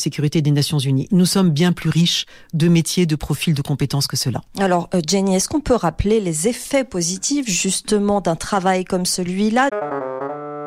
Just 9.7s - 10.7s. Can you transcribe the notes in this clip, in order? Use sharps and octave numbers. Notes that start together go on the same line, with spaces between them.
G#3
D3
C#3
C3
C#3
D3